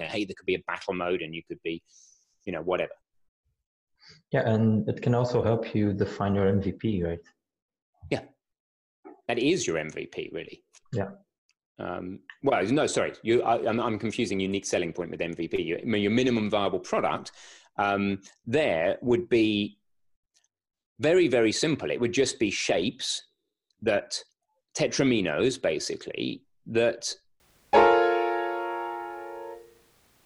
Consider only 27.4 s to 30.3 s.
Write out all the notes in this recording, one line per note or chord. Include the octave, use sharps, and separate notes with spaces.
F4 A4 A#4 C#5 G#5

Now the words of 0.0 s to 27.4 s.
And hey, there could be a battle mode and you could be, you know, whatever. Yeah, and it can also help you define your MVP, right? That is your MVP, really. Yeah. Um, well, no, sorry, you, I, am confusing unique selling point with MVP. Your, your minimum viable product um, there would be very, very simple. It would just be shapes that tetrominos, basically, that